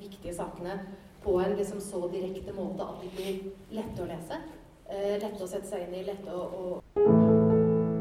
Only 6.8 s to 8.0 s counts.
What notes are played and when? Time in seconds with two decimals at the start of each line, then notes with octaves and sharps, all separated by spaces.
6.96 G#4
7.05 A2 E3 A4
7.28 A4
7.50 A4